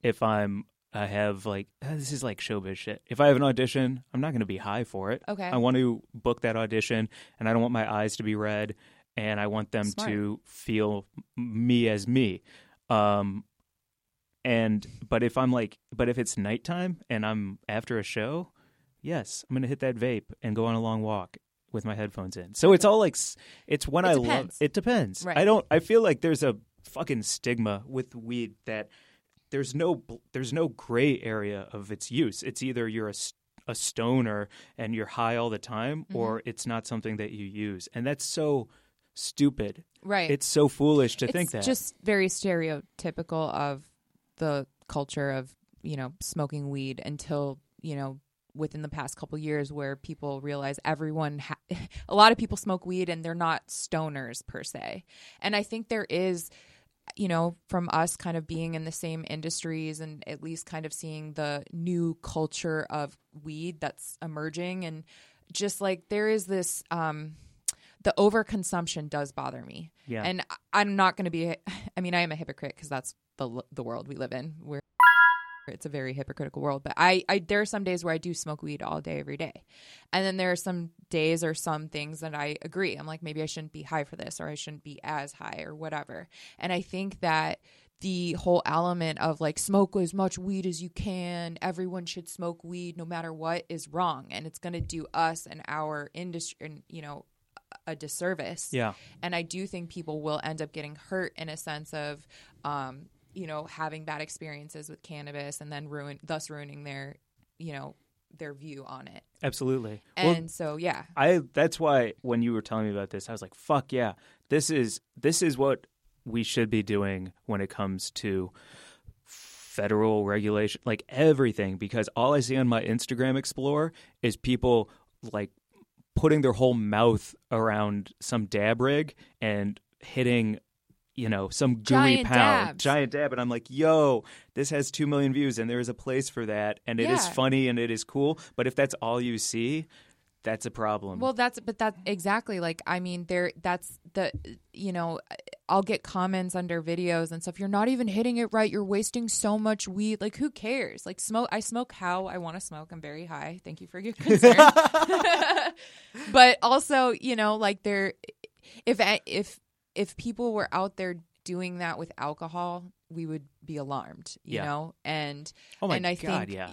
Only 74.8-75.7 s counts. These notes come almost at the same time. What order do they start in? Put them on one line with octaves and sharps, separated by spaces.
B5 F6 G#6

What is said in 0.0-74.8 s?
If I'm I have like uh, this is like showbiz shit. If I have an audition, I'm not going to be high for it. Okay. I want to book that audition, and I don't want my eyes to be red, and I want them Smart. to feel me as me. Um, and but if I'm like, but if it's nighttime and I'm after a show, yes, I'm gonna hit that vape and go on a long walk with my headphones in. So it's all like it's when It I love. It depends. Right. I don't. I feel like there's a fucking stigma with weed that there's no there's no gray area of its use. It's either you're a a stoner and you're high all the time, Mm-hmm. or it's not something that you use, and that's so stupid. Right. It's so foolish to it's think that. just very stereotypical of the culture of you know smoking weed until you know within the past couple years where people realize everyone ha- a lot of people smoke weed and they're not stoners per se and i think there is you know from us kind of being in the same industries and at least kind of seeing the new culture of weed that's emerging and just like there is this um the overconsumption does bother me. Yeah. and i'm not going to be i mean i am a hypocrite because that's the the world we live in where